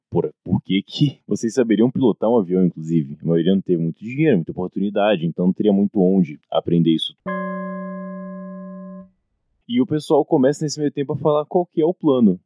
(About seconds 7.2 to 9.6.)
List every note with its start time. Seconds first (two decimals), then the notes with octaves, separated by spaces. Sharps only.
7.26 F#3 D5 C6 G#6